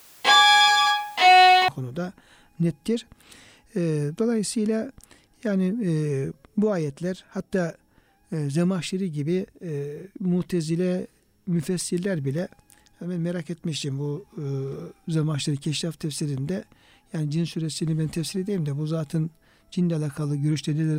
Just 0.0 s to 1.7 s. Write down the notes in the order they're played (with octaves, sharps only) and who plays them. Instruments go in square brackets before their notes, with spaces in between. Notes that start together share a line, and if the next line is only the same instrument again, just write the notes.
[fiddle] G#5 D6
F#4